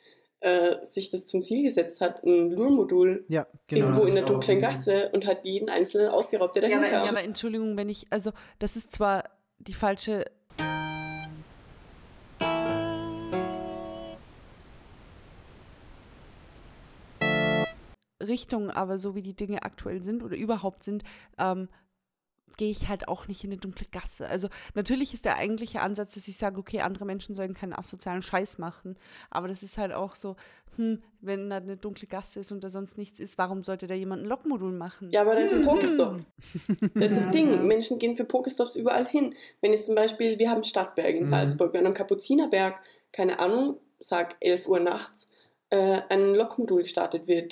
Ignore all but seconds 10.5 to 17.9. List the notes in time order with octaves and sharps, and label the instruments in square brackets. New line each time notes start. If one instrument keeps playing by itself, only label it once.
[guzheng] D#3 A#4 [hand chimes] D#4 G6 [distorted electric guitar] G5
[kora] E3 A3 A#3 [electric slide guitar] E4
[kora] A2 A#4
F#3 C#5 F5
[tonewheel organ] D3 F3 A3 [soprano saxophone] E5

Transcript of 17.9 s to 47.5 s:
Richtung, aber so wie die Dinge aktuell sind oder überhaupt sind, ähm, gehe ich halt auch nicht in eine dunkle Gasse. Also natürlich ist der eigentliche Ansatz, dass ich sage, okay, andere Menschen sollen keinen asozialen Scheiß machen, aber das ist halt auch so, hm, wenn da eine dunkle Gasse ist und da sonst nichts ist, warum sollte da jemand ein Lockmodul machen? Ja, aber da ist ein Pokestop. That's Ja. the thing. Menschen gehen für Pokestops überall hin. Wenn jetzt zum Beispiel, wir haben Stadtberg in Mhm. Salzburg, wir haben am Kapuzinerberg, keine Ahnung, sag 11 Uhr nachts, äh, ein Lokmodul gestartet wird.